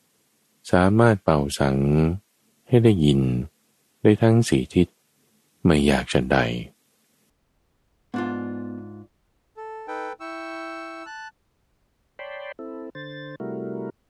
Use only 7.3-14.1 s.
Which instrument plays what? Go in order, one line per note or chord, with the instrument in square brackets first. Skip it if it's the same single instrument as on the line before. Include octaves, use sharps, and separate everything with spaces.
[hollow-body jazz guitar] G#2 D4 F4 [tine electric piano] B3
[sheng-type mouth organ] A4
[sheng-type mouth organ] D#4 [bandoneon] A4 B4 G5
[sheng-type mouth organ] E4 G5 C#6 [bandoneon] E6
[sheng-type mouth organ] A5 F#6
[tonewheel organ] C#5 D5 G5 A5 B5 C6
C4 E4 A4
D3 C5 A6
C3 G3 A3 E4 F#4 A#4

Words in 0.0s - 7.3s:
สามารถเป่าสังให้ได้ยินได้ทั้งสี่ทิศไม่ยากฉันใด